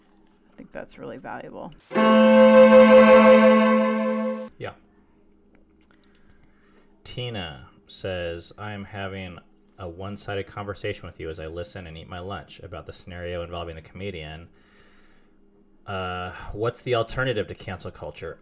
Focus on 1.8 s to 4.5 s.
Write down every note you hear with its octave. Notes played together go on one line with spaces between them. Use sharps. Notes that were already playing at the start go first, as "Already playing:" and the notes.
A3 C5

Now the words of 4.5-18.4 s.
Yeah. Tina says, I am having a one sided conversation with you as I listen and eat my lunch about the scenario involving the comedian. Uh, what's the alternative to cancel culture?